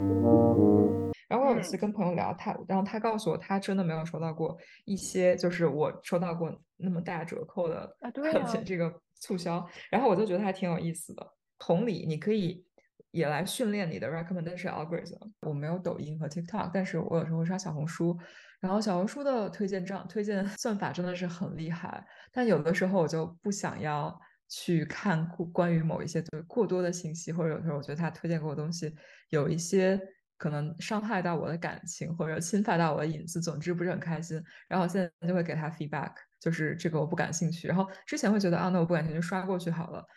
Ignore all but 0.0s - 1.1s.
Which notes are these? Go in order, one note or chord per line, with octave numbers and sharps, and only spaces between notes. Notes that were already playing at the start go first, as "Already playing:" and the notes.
Already playing: G2
A#3
A#2
D#3
G#2 A#3
A#3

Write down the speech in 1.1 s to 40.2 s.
然后我有一次跟朋友聊，他然后他告诉我，他真的没有收到过一些就是我收到过那么大折扣的啊，对这个促销。然后我就觉得还挺有意思的。同理，你可以。也来训练你的 recommendation algorithm。我没有抖音和 TikTok，但是我有时候会刷小红书，然后小红书的推荐账推荐 算法真的是很厉害。但有的时候我就不想要去看关于某一些就过多的信息，或者有时候我觉得他推荐给我东西有一些可能伤害到我的感情或者侵犯到我的隐私，总之不是很开心。然后现在就会给他 feedback。就是这个我不感兴趣，然后之前会觉得啊，那我不感兴趣就，刷过去好了。